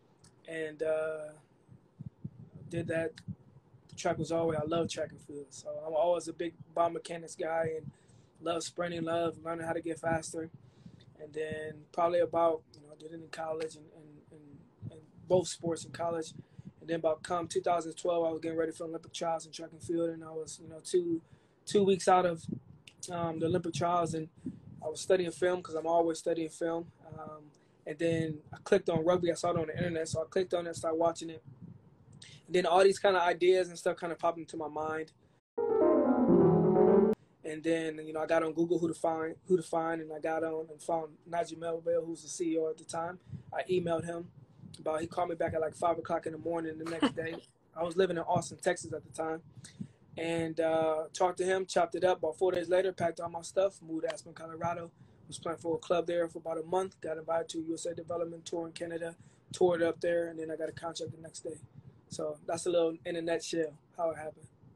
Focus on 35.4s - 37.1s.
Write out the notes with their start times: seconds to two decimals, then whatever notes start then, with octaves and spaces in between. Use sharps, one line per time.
35.58 G#4 A#4
35.69 G4 A4
35.81 D#4 F4
35.93 C4 D4
36.04 B3 C#4
36.17 A#3 C4
36.28 F3 G3
36.40 E3 F#3
36.51 F#3 G#3
36.63 F#3 G#3
36.75 F#3 G#3
36.87 G3 A3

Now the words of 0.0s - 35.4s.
And uh, did that. Track was always, I love track and field. So I'm always a big biomechanics guy and love sprinting, love learning how to get faster. And then probably about, you know, did it in college and, and, and, and both sports in college. And then about come 2012, I was getting ready for Olympic trials in track and field, and I was, you know, two two weeks out of um, the Olympic trials, and I was studying film because I'm always studying film. Um, and then I clicked on rugby. I saw it on the internet, so I clicked on it, started watching it. And then all these kind of ideas and stuff kind of popped into my mind.